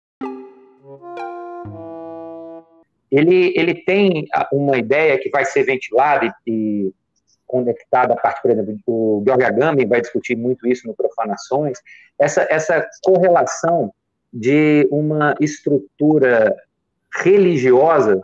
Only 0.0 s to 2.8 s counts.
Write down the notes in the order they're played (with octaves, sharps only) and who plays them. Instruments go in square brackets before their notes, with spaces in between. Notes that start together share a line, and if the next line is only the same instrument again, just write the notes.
[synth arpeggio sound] C4 G4 G#5
[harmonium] C#3
F4
[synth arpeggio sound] A#4 G5
[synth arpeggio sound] G#2 [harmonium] E3